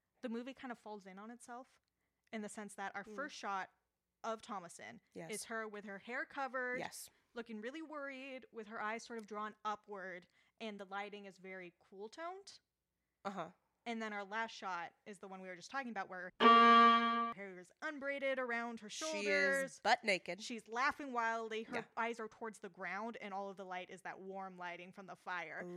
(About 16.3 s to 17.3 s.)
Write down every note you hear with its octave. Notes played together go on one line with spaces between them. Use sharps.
A#3